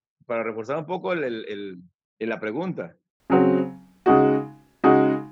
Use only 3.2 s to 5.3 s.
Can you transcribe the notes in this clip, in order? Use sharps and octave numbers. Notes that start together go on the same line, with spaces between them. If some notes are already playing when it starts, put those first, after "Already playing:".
C#3 F#3 C4
C#3 G#3 D#4 F#4
C#3 G#3 D#4 F#4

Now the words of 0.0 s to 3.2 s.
para reforzar un poco el, la pregunta,